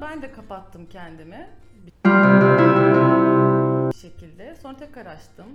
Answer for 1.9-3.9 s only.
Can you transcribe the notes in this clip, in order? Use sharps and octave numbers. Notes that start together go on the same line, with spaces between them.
G3 F4
C3
C3
C3 E4
C3
C3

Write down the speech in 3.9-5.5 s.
şekilde. Sonra tekrar açtım.